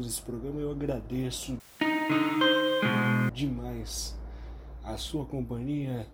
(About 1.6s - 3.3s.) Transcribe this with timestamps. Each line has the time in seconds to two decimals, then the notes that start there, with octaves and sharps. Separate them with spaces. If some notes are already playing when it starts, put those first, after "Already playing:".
1.81 D#4
2.10 D3 D#4
2.41 C5
2.82 B2 G#3